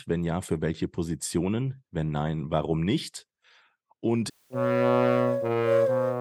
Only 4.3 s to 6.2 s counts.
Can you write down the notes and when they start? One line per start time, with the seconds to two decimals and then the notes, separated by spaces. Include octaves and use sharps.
4.53 B2 C#5
5.42 A#2
5.65 C#5
5.86 B2 C5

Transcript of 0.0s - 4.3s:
Wenn ja, für welche Positionen? Wenn nein, warum nicht? Und